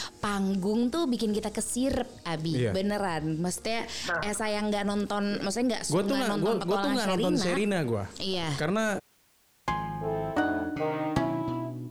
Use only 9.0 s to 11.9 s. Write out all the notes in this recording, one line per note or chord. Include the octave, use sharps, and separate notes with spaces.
G#1 F3 G#5 C6
C4 E4 A4
F2 A2 D4 D#4 F#4 F#5
C3 D#3
B2 D#3 F#3 C#4 E4
B2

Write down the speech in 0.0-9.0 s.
panggung tuh bikin kita kesirep, Abi. Iya. Beneran. Maksudnya eh saya nggak nonton, maksudnya nggak Gue tuh nggak nggak, nonton gue tuh petualangan nggak nonton Serina gue. Iya. Karena